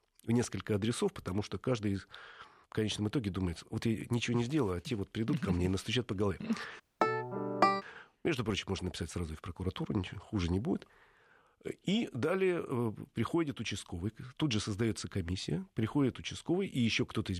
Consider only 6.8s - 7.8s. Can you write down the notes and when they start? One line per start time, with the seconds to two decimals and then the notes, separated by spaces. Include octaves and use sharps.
7.01 B2 A4
7.31 G3 D4 A4
7.62 G3 G4